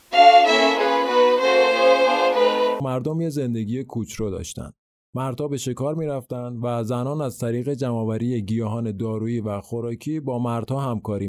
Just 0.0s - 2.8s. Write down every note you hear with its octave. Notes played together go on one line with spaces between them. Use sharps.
D4 F#4 A4 F5
A#3 C#4 E4 A4 E5
C#4 F4 G#4 B4
B3 D#4 F#4 B4
A#3 C#4 F#4 A4 C5
C#4 F4 G#4
B3 D4 F4 G#4
A3 C4 D#4 B4